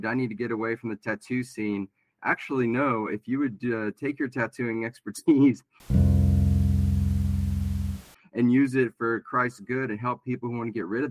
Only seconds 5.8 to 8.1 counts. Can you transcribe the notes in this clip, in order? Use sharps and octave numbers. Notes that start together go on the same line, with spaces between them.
C2 F2